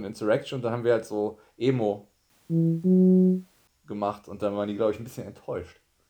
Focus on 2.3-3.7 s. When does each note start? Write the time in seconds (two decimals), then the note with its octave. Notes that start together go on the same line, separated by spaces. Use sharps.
2.50 E3
2.85 F#3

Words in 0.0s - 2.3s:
Insurrection und da haben wir halt so Emo